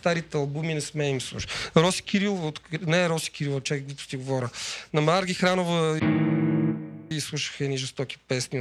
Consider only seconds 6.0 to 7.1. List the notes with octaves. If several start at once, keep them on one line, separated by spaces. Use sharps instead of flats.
A2 D#3 E3 F#3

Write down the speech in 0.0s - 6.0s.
старите албуми не сме им слушали. Роси Кирилова, от... не Роси Кирилова, чакай, дето ти говоря. На Марги Хранова